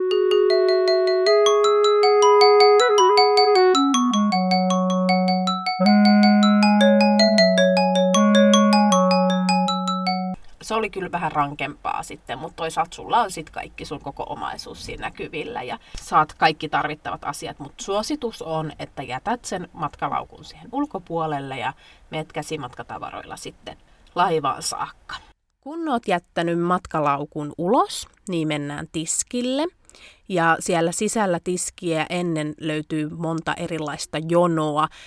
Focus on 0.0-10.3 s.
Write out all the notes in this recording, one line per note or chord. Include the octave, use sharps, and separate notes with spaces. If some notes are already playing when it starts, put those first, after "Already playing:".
Already playing: F#4
G#4
G#4
E5
E5
E5
E5
G#4 E5
C#6
E6
E6
F#5
B5
F#5
F#5
B4 E6
G#4
F#4 B5
G#4
F#5
F#5
G#4
F#4 F#5
C#4 E6
B3 C#6
G#3 C#6
F#3 F#5
F#5
C#6
C#6
F#5
F#5
E6
F#5
F#3
G#3 F#5
F#5
F#5
E6
G#5
C#5
G#5
E5
G#3
F#3 E5
C#5
G#5
C#5
G#3 C#6
C#5
C#6
G#5
F#3 C#6
G#5
C#5
G#5
F#3 E6
E6
F#5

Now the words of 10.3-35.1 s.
se oli kyllä vähän rankempaa sitten, mutta toisaalta sulla on sitten kaikki sun koko omaisuus siinä näkyvillä ja saat kaikki tarvittavat asiat, mutta suositus on, että jätät sen matkalaukun siihen ulkopuolelle ja meet käsimatkatavaroilla sitten laivaan saakka. Kun oot jättänyt matkalaukun ulos, niin mennään tiskille. Ja siellä sisällä tiskiä ennen löytyy monta erilaista jonoa,